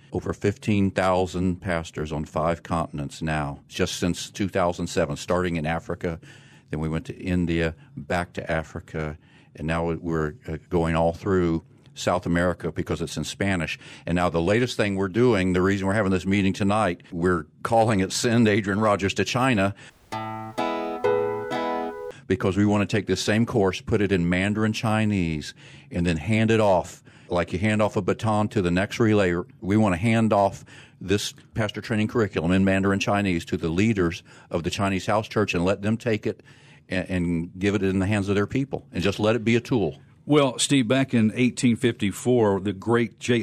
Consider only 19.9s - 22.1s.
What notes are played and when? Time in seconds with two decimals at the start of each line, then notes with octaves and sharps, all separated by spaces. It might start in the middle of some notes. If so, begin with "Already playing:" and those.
20.12 A2
20.58 G#3 B3 E4
21.04 A2 G#4 B4
21.51 G#3 B3 E4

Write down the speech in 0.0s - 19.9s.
Over 15,000 pastors on five continents now, just since 2007, starting in Africa. Then we went to India, back to Africa, and now we're uh, going all through South America because it's in Spanish. And now the latest thing we're doing, the reason we're having this meeting tonight, we're calling it Send Adrian Rogers to China